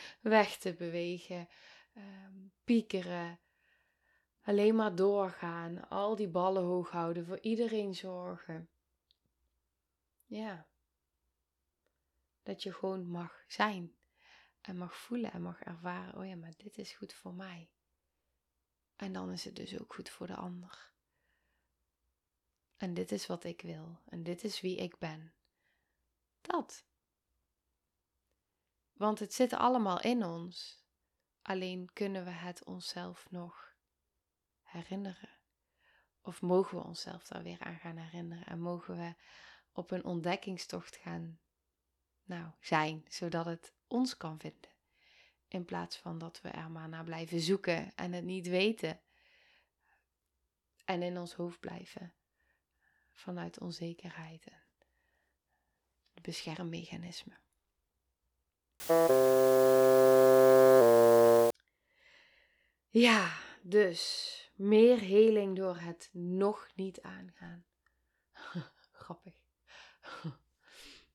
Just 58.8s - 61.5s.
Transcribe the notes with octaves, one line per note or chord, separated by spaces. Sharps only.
E3
C3
A#2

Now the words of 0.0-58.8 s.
weg te bewegen, um, piekeren, alleen maar doorgaan, al die ballen hoog houden, voor iedereen zorgen. Ja. Dat je gewoon mag zijn. En mag voelen en mag ervaren. Oh ja, maar dit is goed voor mij. En dan is het dus ook goed voor de ander. En dit is wat ik wil. En dit is wie ik ben. Dat. Want het zit allemaal in ons. Alleen kunnen we het onszelf nog herinneren. Of mogen we onszelf daar weer aan gaan herinneren? En mogen we op een ontdekkingstocht gaan nou, zijn, zodat het ons kan vinden. In plaats van dat we er maar naar blijven zoeken en het niet weten. En in ons hoofd blijven. Vanuit onzekerheid en beschermmechanismen.